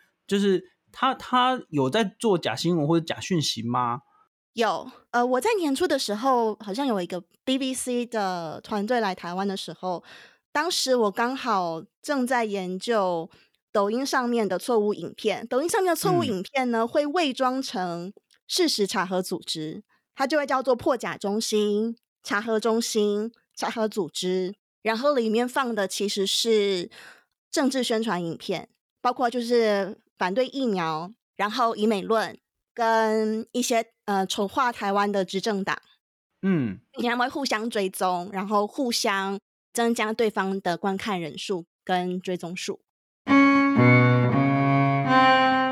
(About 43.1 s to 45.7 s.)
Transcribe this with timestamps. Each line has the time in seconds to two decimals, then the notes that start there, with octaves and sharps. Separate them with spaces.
43.28 C#4
43.76 B2
44.33 C#3
45.08 C4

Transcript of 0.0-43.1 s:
就是他他有在做假新闻或者假讯息吗？有，呃，我在年初的时候，好像有一个 BBC 的团队来台湾的时候，当时我刚好正在研究抖音上面的错误影片。抖音上面的错误影片呢，嗯、会伪装成。事实查核组织，它就会叫做破假中心、查核中心、查核组织，然后里面放的其实是政治宣传影片，包括就是反对疫苗，然后以美论跟一些呃丑化台湾的执政党，嗯，他们会互相追踪，然后互相增加对方的观看人数跟追踪数。